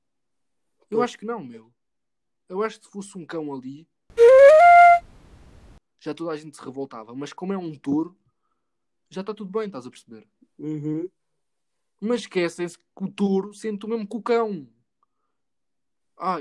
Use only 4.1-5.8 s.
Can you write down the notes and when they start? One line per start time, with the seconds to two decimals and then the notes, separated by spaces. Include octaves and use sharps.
4.18 A#4
4.29 C5
4.39 C#5
4.49 D#5
4.60 F5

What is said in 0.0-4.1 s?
Eu acho que não, meu. Eu acho que se fosse um cão ali,